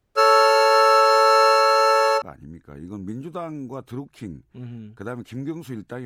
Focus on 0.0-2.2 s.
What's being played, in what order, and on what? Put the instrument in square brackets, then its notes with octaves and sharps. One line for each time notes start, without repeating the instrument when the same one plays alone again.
[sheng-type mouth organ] A4 C#5 E6 F6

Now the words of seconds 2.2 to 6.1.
거 아닙니까? 이건 민주당과 드루킹, 음. 그다음에 김경수 일당이